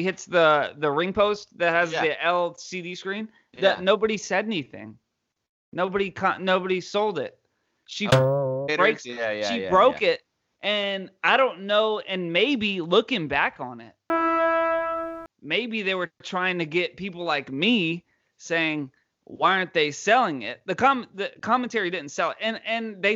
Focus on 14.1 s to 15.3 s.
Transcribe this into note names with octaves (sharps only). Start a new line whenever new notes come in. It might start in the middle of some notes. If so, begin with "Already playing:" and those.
Already playing: E4